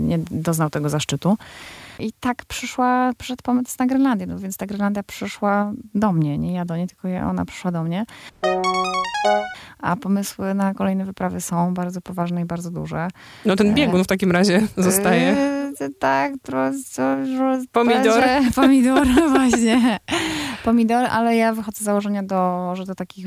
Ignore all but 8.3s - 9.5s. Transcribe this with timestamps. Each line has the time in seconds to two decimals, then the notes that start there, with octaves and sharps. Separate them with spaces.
8.43 F#3 D#5
8.64 C#6
8.74 C#6
8.84 D#6
8.94 C#6
9.04 A#5
9.14 G#5
9.25 G#3 F#5